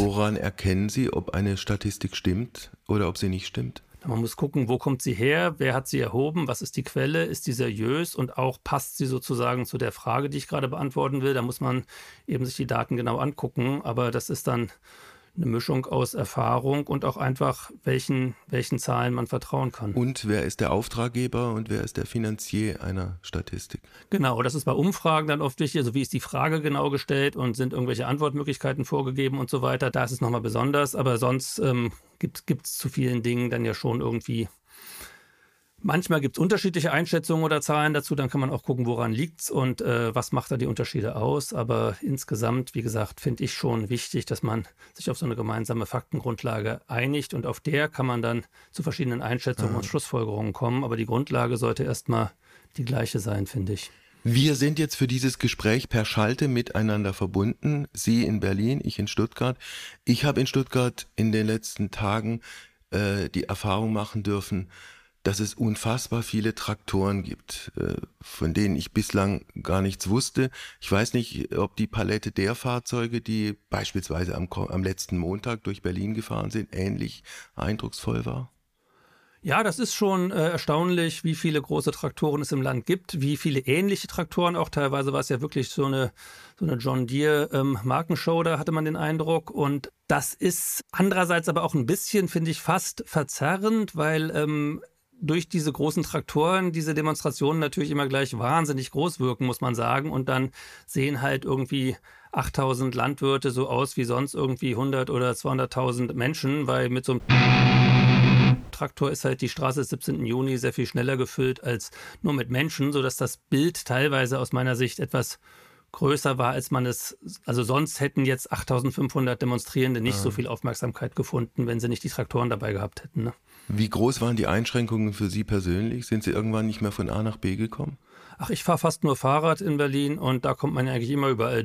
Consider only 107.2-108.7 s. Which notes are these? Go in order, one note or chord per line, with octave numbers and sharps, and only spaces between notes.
C2 B2